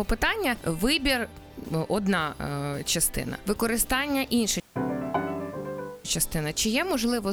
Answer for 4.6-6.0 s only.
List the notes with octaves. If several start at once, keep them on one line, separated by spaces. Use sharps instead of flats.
D2 C3 F#3 C4 B4
D5
E5
F#2 E3 G3 D4 F#5
E5
D5
D2 D3 G3 C5
C5
B4